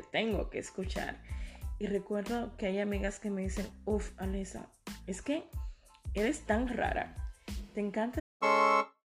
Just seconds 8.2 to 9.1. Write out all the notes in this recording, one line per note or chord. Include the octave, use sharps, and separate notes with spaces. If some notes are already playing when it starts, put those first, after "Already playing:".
G#3 C#4 A4 C6 C#6 E6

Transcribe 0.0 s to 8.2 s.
tengo que escuchar. Y recuerdo que hay amigas que me dicen, uff, Alisa, es que eres tan rara. Te encanta